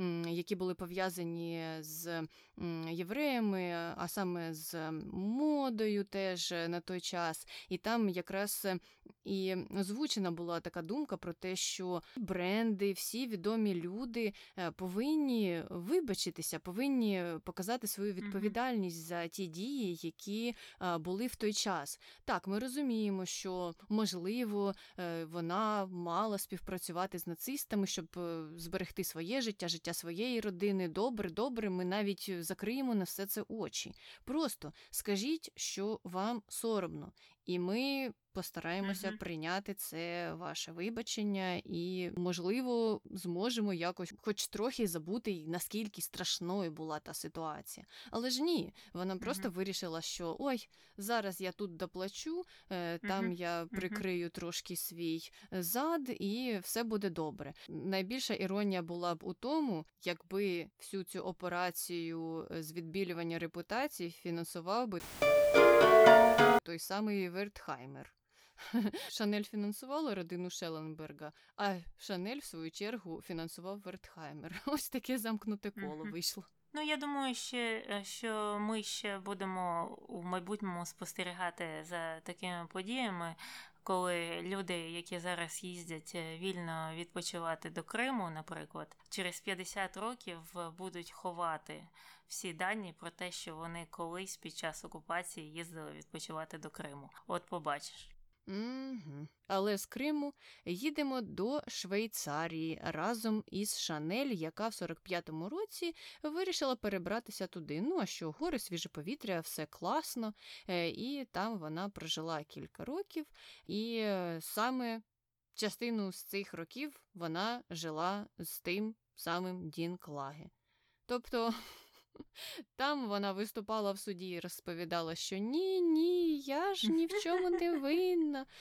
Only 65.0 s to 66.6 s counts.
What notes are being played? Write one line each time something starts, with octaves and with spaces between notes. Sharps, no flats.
D5
F4 G#4 A#4 D5
A3 F#4
A#3 D5 A#5
A#3 B3 G#4